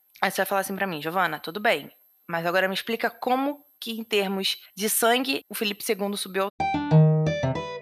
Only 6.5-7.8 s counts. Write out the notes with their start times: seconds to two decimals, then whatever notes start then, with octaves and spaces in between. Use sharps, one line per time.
6.60 G5
6.74 D4
6.91 D#3
7.26 D5
7.43 C3
7.55 B4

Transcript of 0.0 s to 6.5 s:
Aí você vai falar assim para mim, Giovana, tudo bem, mas agora me explica como que em termos de sangue o Felipe II subiu ao